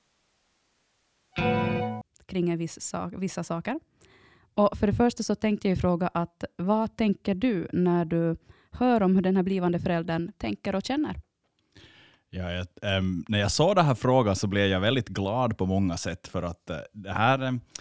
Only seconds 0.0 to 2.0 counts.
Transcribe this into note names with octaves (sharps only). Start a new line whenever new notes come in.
G1 A2 F3 B4 F#5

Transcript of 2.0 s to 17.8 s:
kring en viss sak, vissa saker. Och för det första så tänkte jag fråga att vad tänker du när du hör om hur den här blivande föräldern tänker och känner? Ja, jag, äm, när jag såg den här frågan så blev jag väldigt glad på många sätt, för att äh, det här ehm,